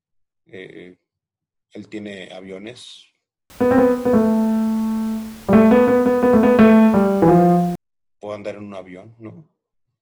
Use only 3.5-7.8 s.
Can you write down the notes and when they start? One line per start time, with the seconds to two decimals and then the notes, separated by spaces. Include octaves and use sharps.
3.60 B3
3.71 C4
3.78 B3
4.05 B3
4.13 A3
5.49 G3
5.53 A3
5.71 B3
5.88 B3
6.06 B3
6.23 B3
6.33 A3
6.43 B3
6.59 A3
6.94 G3
7.22 E3
7.28 F3